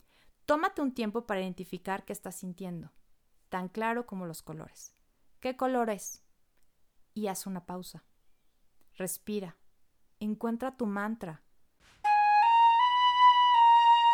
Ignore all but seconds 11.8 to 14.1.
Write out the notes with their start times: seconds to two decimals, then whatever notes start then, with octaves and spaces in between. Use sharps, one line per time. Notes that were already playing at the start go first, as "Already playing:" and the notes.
12.04 G#5
12.43 A#5
12.79 B5
13.54 A#5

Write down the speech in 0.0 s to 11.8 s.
Tómate un tiempo para identificar qué estás sintiendo, tan claro como los colores. ¿Qué color es? Y haz una pausa. Respira. Encuentra tu mantra.